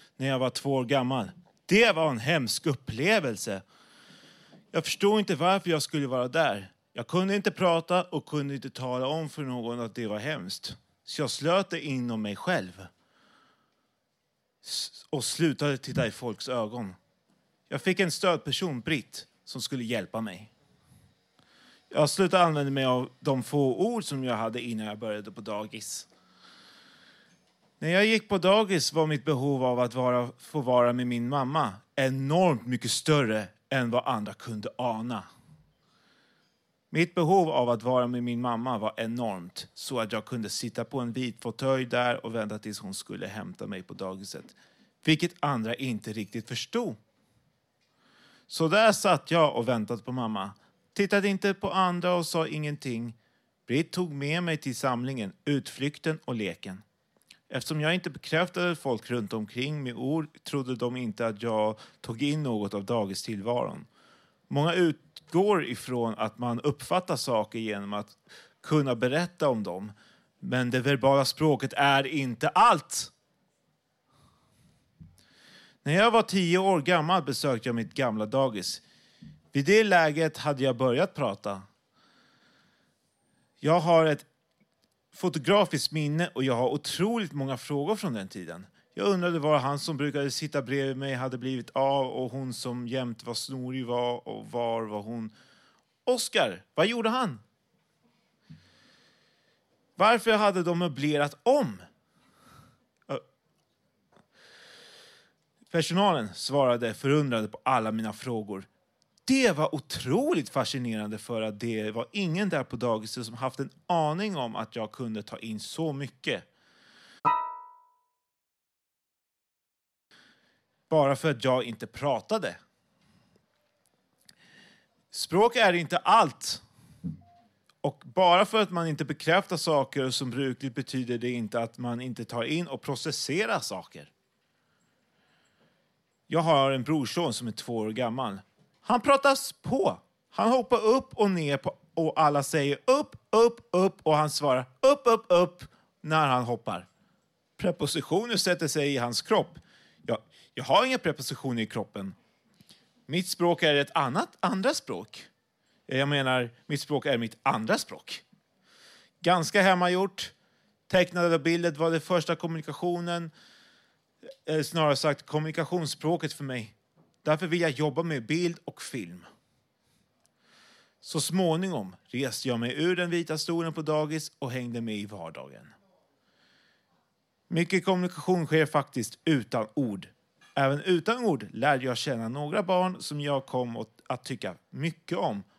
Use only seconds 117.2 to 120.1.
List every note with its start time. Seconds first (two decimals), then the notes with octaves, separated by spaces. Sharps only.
117.25 A#5 B5 D#6 E6